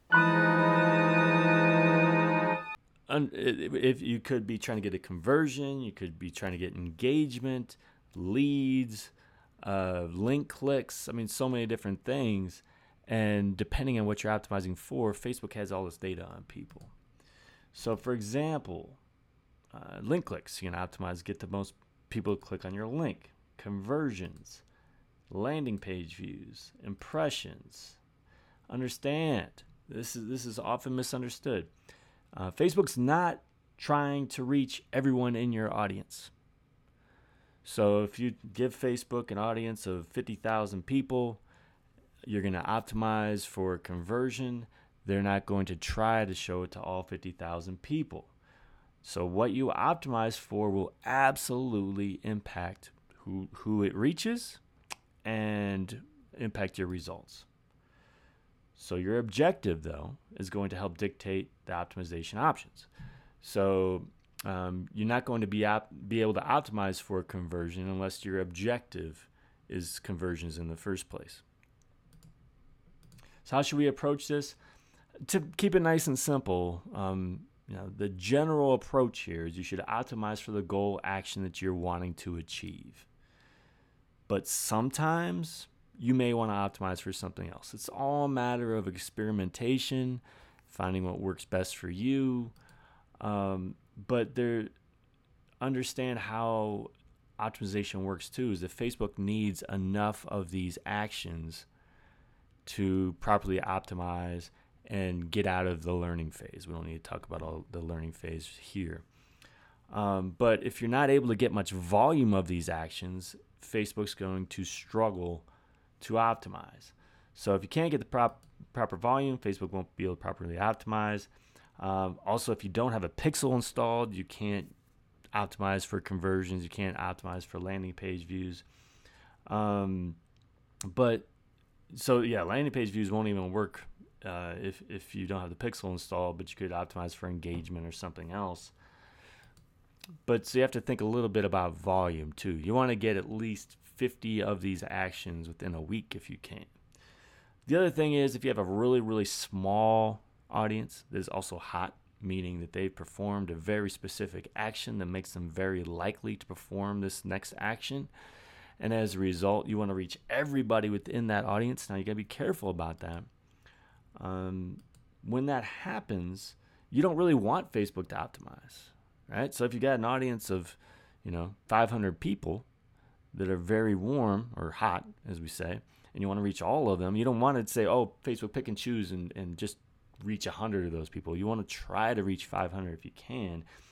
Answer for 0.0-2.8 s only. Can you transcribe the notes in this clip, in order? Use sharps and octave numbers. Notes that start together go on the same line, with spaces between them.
E3 F3 G#3 D#4 A5 B5 D#6 F#6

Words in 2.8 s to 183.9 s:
if you could be trying to get a conversion, you could be trying to get engagement, leads, uh, link clicks. I mean, so many different things. And depending on what you're optimizing for, Facebook has all this data on people. So, for example, uh, link clicks, you can optimize get the most people to click on your link, conversions, landing page views, impressions. Understand this is this is often misunderstood. Uh, Facebook's not trying to reach everyone in your audience. So if you give Facebook an audience of 50,000 people, you're going to optimize for conversion. They're not going to try to show it to all 50,000 people. So what you optimize for will absolutely impact who who it reaches and impact your results. So your objective though is going to help dictate the optimization options. So um, you're not going to be op- be able to optimize for conversion unless your objective is conversions in the first place. So how should we approach this? To keep it nice and simple, um, you know, the general approach here is you should optimize for the goal action that you're wanting to achieve. But sometimes you may want to optimize for something else. It's all a matter of experimentation, finding what works best for you. Um, but there, understand how optimization works too. Is that Facebook needs enough of these actions to properly optimize and get out of the learning phase. We don't need to talk about all the learning phase here. Um, but if you're not able to get much volume of these actions, Facebook's going to struggle to optimize. So if you can't get the prop, proper volume, Facebook won't be able to properly optimize. Um, also, if you don't have a pixel installed, you can't optimize for conversions. You can't optimize for landing page views. Um, but so yeah, landing page views won't even work uh, if if you don't have the pixel installed. But you could optimize for engagement or something else. But so you have to think a little bit about volume too. You want to get at least 50 of these actions within a week if you can. The other thing is if you have a really really small audience that is also hot, meaning that they've performed a very specific action that makes them very likely to perform this next action. And as a result, you want to reach everybody within that audience. Now, you got to be careful about that. Um, when that happens, you don't really want Facebook to optimize, right? So if you got an audience of, you know, 500 people that are very warm or hot, as we say, and you want to reach all of them, you don't want to say, oh, Facebook pick and choose and, and just reach 100 of those people. You want to try to reach 500 if you can.